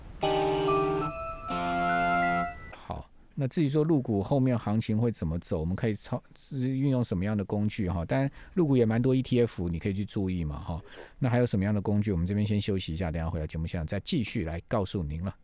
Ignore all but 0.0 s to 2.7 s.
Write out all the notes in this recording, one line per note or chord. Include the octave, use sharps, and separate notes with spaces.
D#3 D4 G4 D#5 G#5 F#7
E5 D6 D#7
E6
F3 C4 F5
F#6
B6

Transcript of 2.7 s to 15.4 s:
好，那至于说入股后面行情会怎么走，我们可以操是运用什么样的工具哈？当然，入股也蛮多 ETF，你可以去注意嘛哈。那还有什么样的工具？我们这边先休息一下，等下回到节目现场再继续来告诉您了。